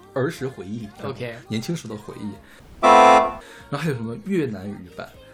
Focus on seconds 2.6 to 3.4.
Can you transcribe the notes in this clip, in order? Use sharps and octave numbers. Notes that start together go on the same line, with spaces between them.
A3 B3 C4 F4 E5 D6